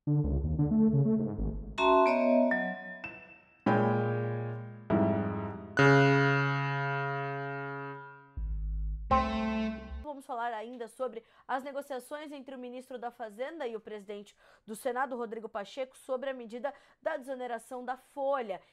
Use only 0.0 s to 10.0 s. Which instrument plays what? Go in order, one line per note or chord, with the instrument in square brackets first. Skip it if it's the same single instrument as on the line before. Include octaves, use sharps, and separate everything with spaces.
[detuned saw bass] D3
C#2
D#2
D3
A3
C#3
A3
G#2
G#1
[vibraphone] C#4 F#4 E5 A5 A#5 C6
B3 C#5 D#5 E5
F#3
[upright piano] E7
A#2 G#3 C#5 G5 B5 G6
F2 G#2 G3 E4
[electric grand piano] C#3 F#6
[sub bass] G#1
[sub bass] C2 [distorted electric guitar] A3 [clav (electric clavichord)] C4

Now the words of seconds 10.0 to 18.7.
Vamos falar ainda sobre as negociações entre o ministro da Fazenda e o presidente do Senado, Rodrigo Pacheco, sobre a medida da desoneração da folha.